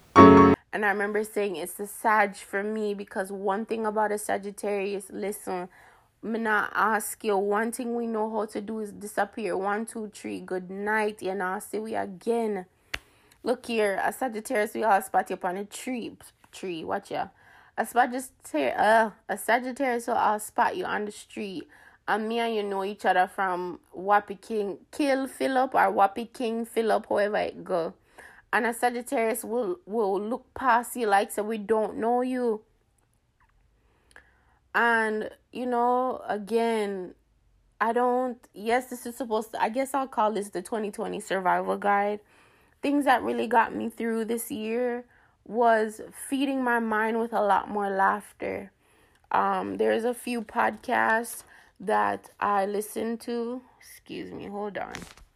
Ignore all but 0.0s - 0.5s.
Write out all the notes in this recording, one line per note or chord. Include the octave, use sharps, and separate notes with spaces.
F#2 C#3 F#3 A3 C#6
C#6